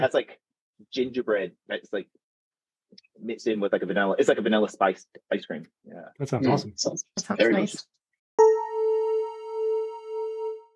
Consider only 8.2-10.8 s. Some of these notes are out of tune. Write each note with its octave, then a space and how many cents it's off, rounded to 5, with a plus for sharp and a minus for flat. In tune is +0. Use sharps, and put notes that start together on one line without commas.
A4 +0 A#5 +0